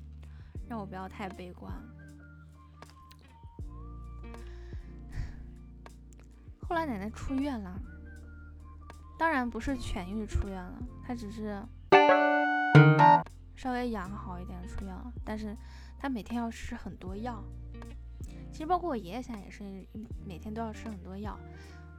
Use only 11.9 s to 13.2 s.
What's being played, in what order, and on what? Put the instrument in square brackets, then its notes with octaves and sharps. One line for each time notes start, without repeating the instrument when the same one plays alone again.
[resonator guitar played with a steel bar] D4 [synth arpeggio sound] G4 F#5 A5
[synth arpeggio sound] C#5 E5 [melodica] F#5
[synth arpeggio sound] D3 [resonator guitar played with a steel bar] D#3
[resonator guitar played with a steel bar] E2 [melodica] D4 A#5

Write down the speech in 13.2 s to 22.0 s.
稍微养好一点出院了，但是他每天要吃很多药。其实包括我爷爷现在也是每天都要吃很多药，